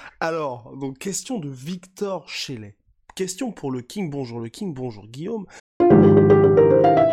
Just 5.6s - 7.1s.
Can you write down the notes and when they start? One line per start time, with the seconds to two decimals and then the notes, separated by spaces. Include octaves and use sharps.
5.80 F4
5.90 G#1 G#2 F3 G4
6.03 G4
6.17 G4
6.30 G4
6.44 G4
6.57 A#4
6.71 C5
6.84 F5
6.97 E5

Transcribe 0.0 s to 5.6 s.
Alors, donc, question de Victor Chelet. Question pour le King, bonjour le King, bonjour Guillaume.